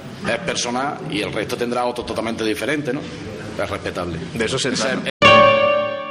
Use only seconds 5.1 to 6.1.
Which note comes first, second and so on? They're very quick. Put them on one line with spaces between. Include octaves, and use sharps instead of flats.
D5 C#5 G5